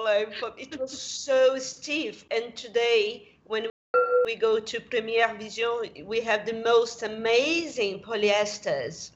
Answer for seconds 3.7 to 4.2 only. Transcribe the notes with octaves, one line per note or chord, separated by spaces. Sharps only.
B4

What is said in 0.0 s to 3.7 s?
Like, but it was so stiff. And today, when